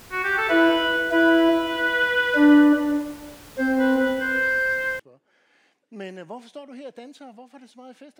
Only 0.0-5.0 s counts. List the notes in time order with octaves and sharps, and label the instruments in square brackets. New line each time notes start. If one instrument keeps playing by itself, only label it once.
[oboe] F#4
G4
A4
[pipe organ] E4 [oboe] B4
[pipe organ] E4 [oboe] B4
[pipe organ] D4
[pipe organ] C4 [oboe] C5
[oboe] B4
B4
C5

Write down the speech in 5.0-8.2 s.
spørge. Men øh, hvorfor står du her og danser? Hvorfor er det så meget fest